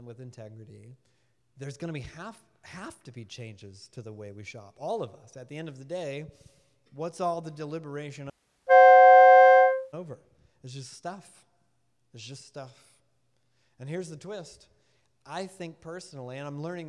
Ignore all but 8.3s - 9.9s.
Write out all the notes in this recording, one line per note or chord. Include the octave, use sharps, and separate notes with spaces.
C5 F#5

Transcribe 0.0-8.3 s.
with integrity, there's going to be have, have to be changes to the way we shop. All of us. At the end of the day, what's all the deliberation